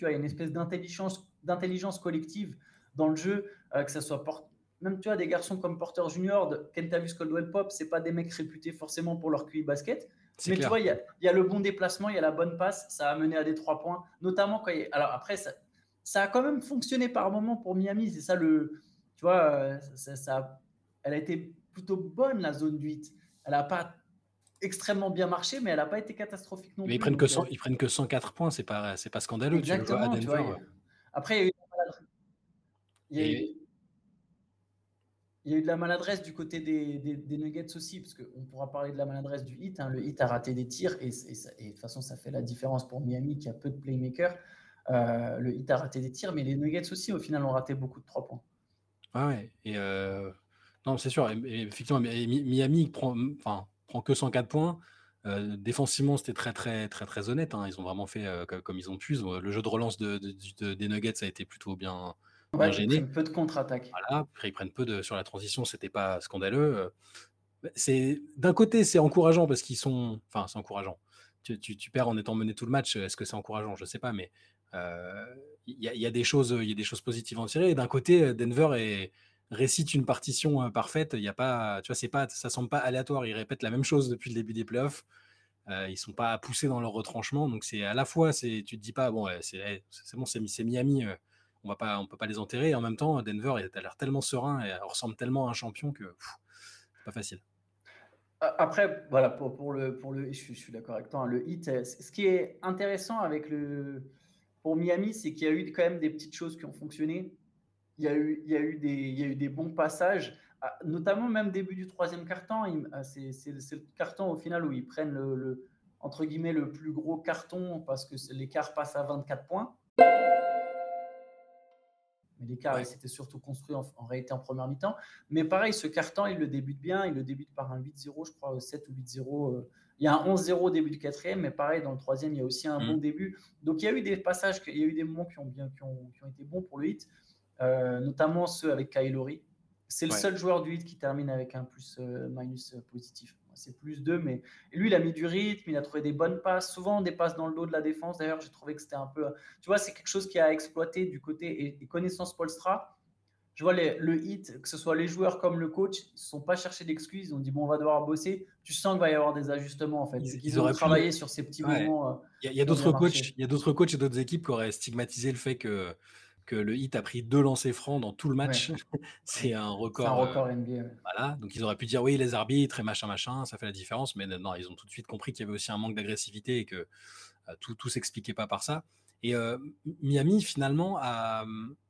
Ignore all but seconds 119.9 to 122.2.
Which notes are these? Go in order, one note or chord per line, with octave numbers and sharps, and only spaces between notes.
C5 F5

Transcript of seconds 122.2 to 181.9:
Mais l'écart, il s'était surtout construit en, réalité en première mi-temps. Mais pareil, ce carton, il le débute bien. Il le débute par un 8-0, je crois, 7 ou 8-0. Euh. Il y a un 11-0 au début du quatrième, mais pareil, dans le troisième, il y a aussi un mm. bon début. Donc, il y a eu des passages, il y a eu des moments qui ont, bien, qui ont, qui ont été bons pour le hit, euh, notamment ceux avec Kylori. C'est le seul joueur du hit qui termine avec un plus euh, minus positif c'est plus deux, mais lui, il a mis du rythme, il a trouvé des bonnes passes, souvent des passes dans le dos de la défense. D'ailleurs, j'ai trouvé que c'était un peu, tu vois, c'est quelque chose qui a exploité du côté et, connaissance Polstra. Je vois le hit, que ce soit les joueurs comme le coach, ils ne sont pas cherchés d'excuses. Ils ont dit bon, on va devoir bosser. Tu sens qu'il va y avoir des ajustements en fait. Ils, ont travaillé sur ces petits moments. Euh, il y a, d'autres coachs, il y a d'autres coachs et d'autres équipes qui auraient stigmatisé le fait que que le hit a pris deux lancers francs dans tout le match. c'est un record. un record NBA. Euh, voilà, donc ils auraient pu dire oui, les arbitres et machin, machin, ça fait la différence, mais non, ils ont tout de suite compris qu'il y avait aussi un manque d'agressivité et que euh, tout, tout s'expliquait pas par ça. Et euh, Miami, finalement, a,